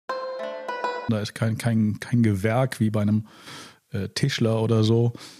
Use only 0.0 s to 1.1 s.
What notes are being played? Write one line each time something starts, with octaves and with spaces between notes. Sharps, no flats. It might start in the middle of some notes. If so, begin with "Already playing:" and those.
C5
A3 D4
B4
B4